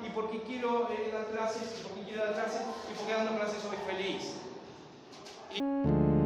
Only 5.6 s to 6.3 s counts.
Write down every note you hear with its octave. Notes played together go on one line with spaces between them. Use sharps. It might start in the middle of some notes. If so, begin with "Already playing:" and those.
Already playing: C#4
D2 D3 F3 G#3